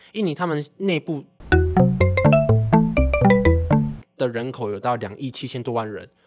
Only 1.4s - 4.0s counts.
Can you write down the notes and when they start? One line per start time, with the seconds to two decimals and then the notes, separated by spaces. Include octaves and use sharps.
1.52 E2 F#4
1.77 C3 F#3
2.01 F#2 C5
2.17 C5
2.25 D3 A3
2.33 E5
2.49 A2
2.73 E3 A3
2.97 C2 D5
3.14 D5
3.21 B2 G3
3.30 B4
3.45 E2 B4
3.71 D3 A3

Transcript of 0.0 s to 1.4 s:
印尼他们内部